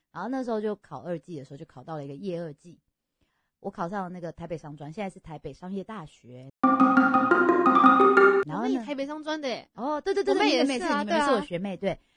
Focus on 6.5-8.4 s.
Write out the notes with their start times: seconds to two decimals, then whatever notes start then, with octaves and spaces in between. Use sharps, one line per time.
6.64 C4 D6
6.80 C4 D#6
6.97 C4 F6
7.14 C4 D#6
7.31 F4 F6
7.49 F4
7.66 C4 D#6
7.75 D6
7.84 C4 D#6
8.00 G4 D#6
8.17 G4 F6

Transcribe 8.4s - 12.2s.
然后呢，我妹台北商专的耶，哦，对对对，我妹对也是啊你们是我学妹，对。